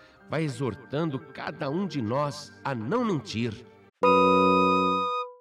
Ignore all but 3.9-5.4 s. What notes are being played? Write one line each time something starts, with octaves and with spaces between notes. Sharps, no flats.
F#2 B4 B5 D#6